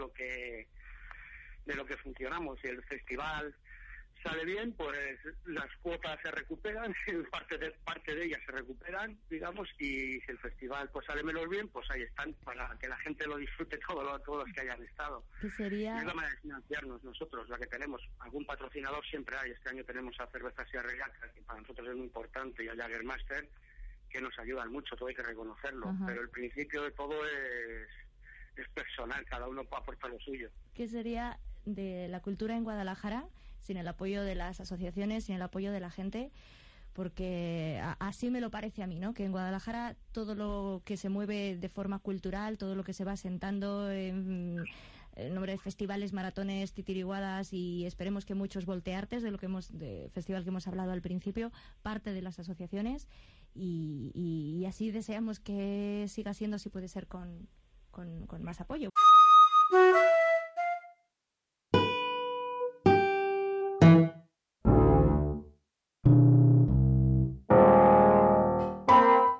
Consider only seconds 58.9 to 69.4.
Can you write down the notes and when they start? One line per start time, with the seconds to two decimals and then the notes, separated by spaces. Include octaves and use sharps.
58.96 D#6
59.71 F#4
59.94 E5
60.57 F5
61.74 B4
62.86 G4
63.82 E3
64.66 A1 D2
66.05 B2 D#3 D4
66.68 C2
67.50 D#1 G#3
68.89 A#3 C4 B5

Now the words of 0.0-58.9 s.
lo que de lo que funcionamos. Si el festival sale bien, pues las cuotas se recuperan, parte de parte de ellas se recuperan, digamos, y si el festival pues sale menos bien, pues ahí están para que la gente lo disfrute todo lo- todos los que hayan estado. Que sería... Es la manera de financiarnos nosotros, la que tenemos. Algún patrocinador siempre hay. Este año tenemos a Cervezas y Arrellaca, que para nosotros es muy importante, y a Jagermaster, que nos ayudan mucho, todo hay que reconocerlo. Ajá. Pero el principio de todo es, es personal, cada uno puede aportar lo suyo. ¿Qué sería de la cultura en Guadalajara sin el apoyo de las asociaciones, sin el apoyo de la gente? Porque a- así me lo parece a mí, ¿no? Que en Guadalajara todo lo que se mueve de forma cultural, todo lo que se va sentando en, nombre de festivales, maratones, titiriguadas y esperemos que muchos volteartes de lo que hemos, de festival que hemos hablado al principio, parte de las asociaciones y, y- y así deseamos que siga siendo, si puede ser, con, con, con más apoyo.